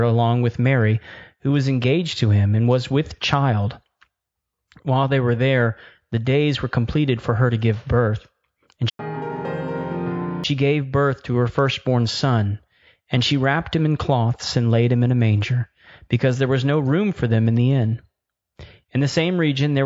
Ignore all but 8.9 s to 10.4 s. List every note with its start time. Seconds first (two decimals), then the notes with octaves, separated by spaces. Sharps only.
8.99 D#3 G#4
9.14 C3
9.22 A#4
9.29 F2
9.45 D#3 C5
9.60 C3
9.68 A#4
9.75 F2
9.91 F3
10.06 D3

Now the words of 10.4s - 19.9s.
she gave birth to her firstborn son, and she wrapped him in cloths and laid him in a manger, because there was no room for them in the inn. In the same region there